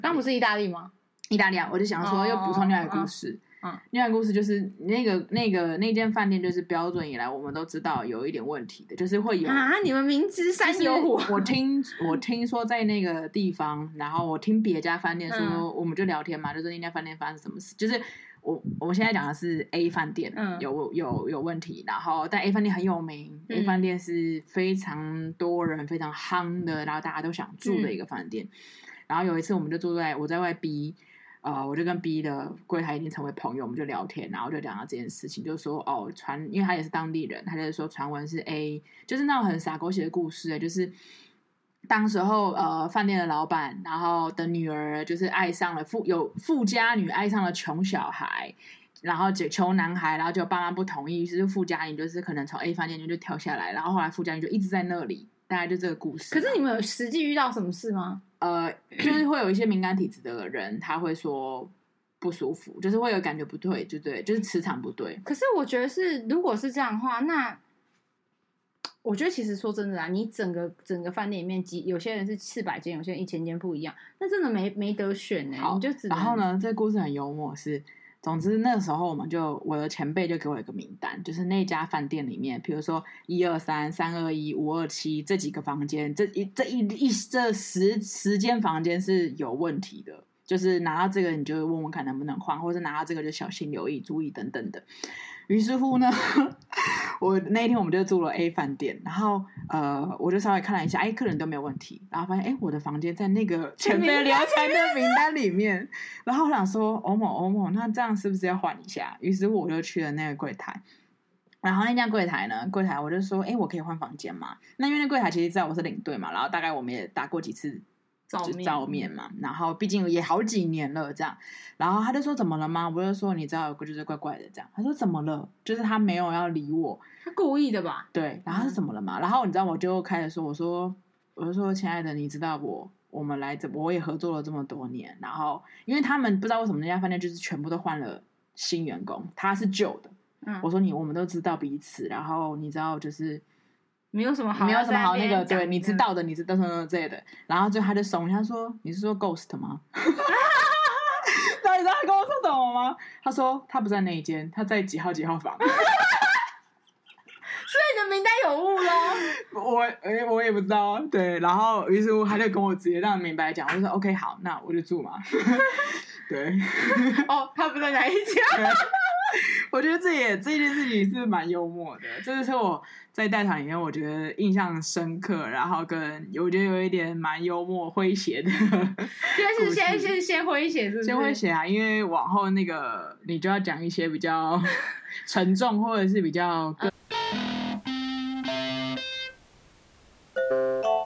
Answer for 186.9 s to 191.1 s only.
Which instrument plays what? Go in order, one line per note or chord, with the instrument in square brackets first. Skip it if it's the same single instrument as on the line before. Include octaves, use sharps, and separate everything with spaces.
[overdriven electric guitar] A4 A#5
G#3 B3
C4
C4 E5
C5
[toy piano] C5 E5
[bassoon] C3
[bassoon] A3 [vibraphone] E5 F#5 A5 [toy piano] B5 C#6